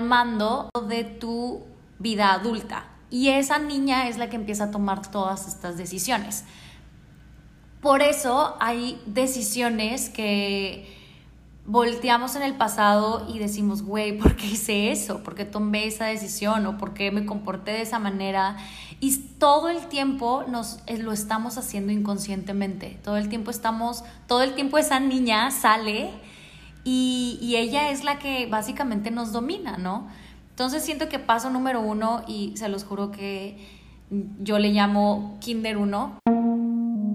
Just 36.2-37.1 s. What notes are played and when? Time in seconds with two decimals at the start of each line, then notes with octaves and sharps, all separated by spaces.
36.27 A#3
36.96 G#3